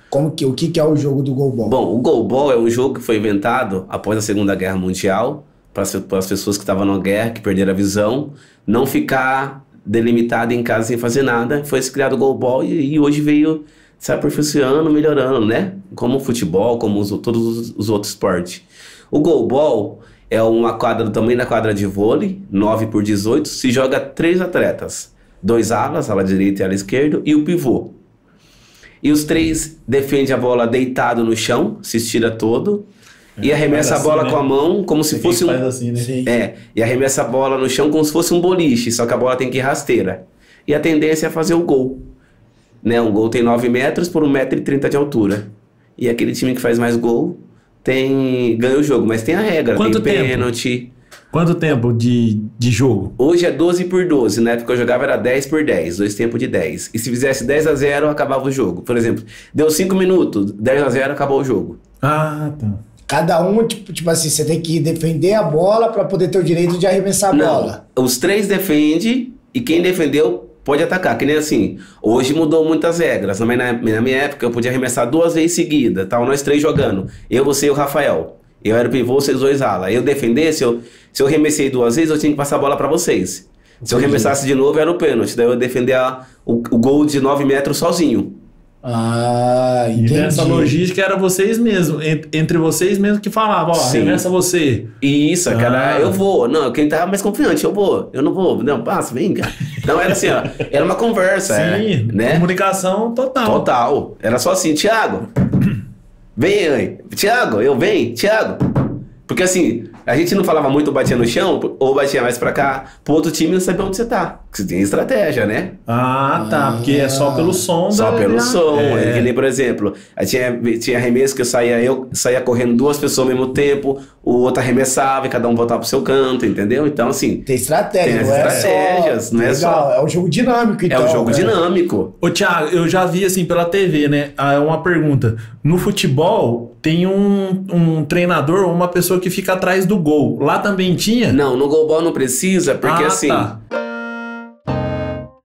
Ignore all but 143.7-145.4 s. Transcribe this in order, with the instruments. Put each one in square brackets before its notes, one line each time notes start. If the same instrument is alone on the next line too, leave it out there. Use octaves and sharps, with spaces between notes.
[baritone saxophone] A#3 [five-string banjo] A#4 C5 D5
[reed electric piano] C2 A#3 [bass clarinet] F2 [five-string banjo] C4 A5 [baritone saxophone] D#4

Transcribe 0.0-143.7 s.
Como que, o que, que é o jogo do goalball? Bom, o goalball é um jogo que foi inventado após a Segunda Guerra Mundial para as pessoas que estavam na guerra, que perderam a visão, não ficar delimitado em casa sem fazer nada. Foi criado o goalball e, e hoje veio se aperfeiçoando, melhorando, né? Como o futebol, como os- todos os, os outros esportes. O goalball é uma quadra do tamanho da quadra de vôlei, 9 por 18, se joga três atletas. Dois alas, ala direita e ala esquerda, e o pivô. E os três defendem a bola deitado no chão, se estira todo, e arremessa a bola assim, com né? a mão como se fosse um. assim, né? É, e arremessa a bola no chão como se fosse um boliche, só que a bola tem que ir rasteira. E a tendência é fazer o gol. Né? Um gol tem 9 metros por 1,30m de altura. E aquele time que faz mais gol tem ganha o jogo, mas tem a regra, Quanto tem tempo? pênalti. Quanto tempo de, de jogo? Hoje é 12 por 12, na época que eu jogava era 10 por 10, dois tempos de 10. E se fizesse 10 a 0, acabava o jogo. Por exemplo, deu 5 minutos, 10 a 0, acabou o jogo. Ah, tá. Cada um, tipo, tipo assim, você tem que defender a bola pra poder ter o direito de arremessar a bola. Não, os três defende e quem defendeu pode atacar. Que nem assim, hoje mudou muitas regras. Mas na, na minha época eu podia arremessar duas vezes seguida, tal, nós três jogando. Eu, você e o Rafael. Eu era o pivô, vocês dois ala. Eu defendesse, eu, se eu arremessei duas vezes, eu tinha que passar a bola pra vocês. Se eu arremessasse de novo, era o pênalti. Daí eu ia defender a- o, o gol de 9 metros sozinho. Ah, E entendi. nessa logística era vocês mesmos, en- entre vocês mesmos que falavam, ó, arremessa você. E isso, cara, Ah. eu vou. Não, quem tava mais confiante, eu vou. Eu não vou. Não, passa, vem, cara. Não, era assim, ó. Era uma conversa. Sim, é, né? comunicação total. Total. Era só assim, Thiago, vem aí. Thiago, eu venho, Thiago. Porque assim, a gente não falava muito batia no chão, ou batia mais pra cá, pro outro time não saber onde você tá. Porque você tem estratégia, né? Ah, tá, porque é só pelo som. Só da- pelo som. É. É. Que nem, por exemplo, tinha, tinha arremesso que eu saía, eu saía correndo duas pessoas ao mesmo tempo, o outro arremessava e cada um voltava pro seu canto, entendeu? Então, assim, Tem estratégia, Tem as não é estratégias, só... não é Legal, só- é um jogo dinâmico, então. é um jogo né? dinâmico. Ô, Thiago, eu já vi assim pela TV, né? Ah, uma pergunta. No futebol, tem um, um treinador, uma pessoa que fica atrás do gol. Lá também tinha? Não, no goalball não precisa, porque Ah, assim, tá.